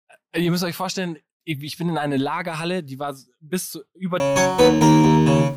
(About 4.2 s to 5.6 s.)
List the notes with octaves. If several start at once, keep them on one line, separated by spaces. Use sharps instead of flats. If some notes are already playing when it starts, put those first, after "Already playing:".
Already playing: C#3
F#3 C#4 C#5
D#2 B3 B4
D#2 A#3 A#4
D#2
C#3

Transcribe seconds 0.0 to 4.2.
Ihr müsst euch vorstellen, ich ich bin in eine Lagerhalle, die war bis zu, über